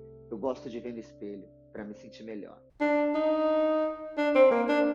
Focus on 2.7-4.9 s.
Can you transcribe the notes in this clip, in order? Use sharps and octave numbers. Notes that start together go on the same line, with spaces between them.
D4
D#4
D4
C4
A#3
D4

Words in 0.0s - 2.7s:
eu gosto de ver no espelho para me sentir melhor.